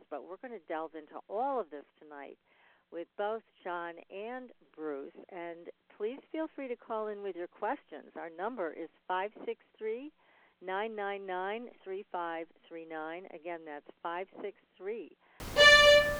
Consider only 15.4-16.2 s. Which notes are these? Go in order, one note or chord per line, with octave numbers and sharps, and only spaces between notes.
D5